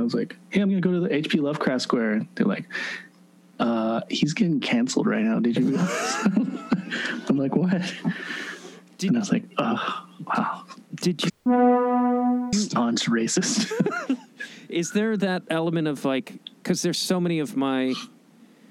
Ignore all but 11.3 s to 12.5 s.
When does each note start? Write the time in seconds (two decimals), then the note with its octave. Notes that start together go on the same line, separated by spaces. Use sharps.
11.46 B3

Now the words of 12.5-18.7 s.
staunch racist." Is there that element of like because there's so many of my